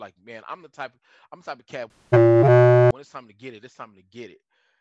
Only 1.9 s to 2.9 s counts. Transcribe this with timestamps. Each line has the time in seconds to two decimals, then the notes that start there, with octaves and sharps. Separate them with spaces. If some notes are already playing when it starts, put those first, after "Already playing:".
2.13 B2
2.16 A#2
2.43 C#3
2.48 B2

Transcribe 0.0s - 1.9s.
Like, man, I'm the type, I'm the type of cat.